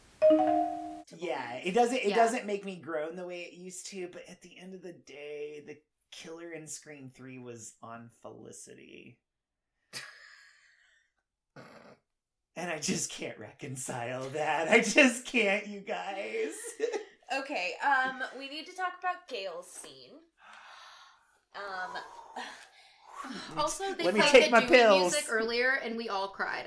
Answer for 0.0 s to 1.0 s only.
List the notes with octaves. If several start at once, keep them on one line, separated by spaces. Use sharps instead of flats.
D#5
D#4
F#5
F5